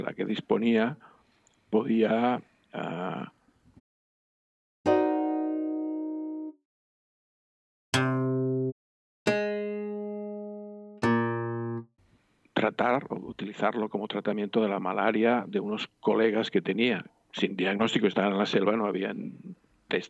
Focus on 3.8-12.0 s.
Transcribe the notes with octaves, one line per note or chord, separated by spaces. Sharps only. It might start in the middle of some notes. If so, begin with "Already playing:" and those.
D#4 F#4 A#4 C5 D5 D#5
C3
G#3
A#2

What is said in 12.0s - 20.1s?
tratar o utilizarlo como tratamiento de la malaria de unos colegas que tenía. Sin diagnóstico, estaban en la selva, no habían test